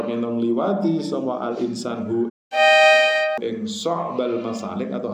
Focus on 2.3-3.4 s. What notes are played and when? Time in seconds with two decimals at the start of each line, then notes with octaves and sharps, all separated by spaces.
2.54 D#5 G5